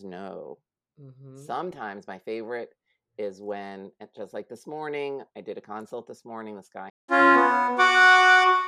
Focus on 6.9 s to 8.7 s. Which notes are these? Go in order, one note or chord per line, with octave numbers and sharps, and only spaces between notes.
C#4 F4
B3
F#4 F#5 D6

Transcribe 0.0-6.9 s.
no. Mm-hmm. Sometimes my favorite is when, just like this morning, I did a consult this morning. This guy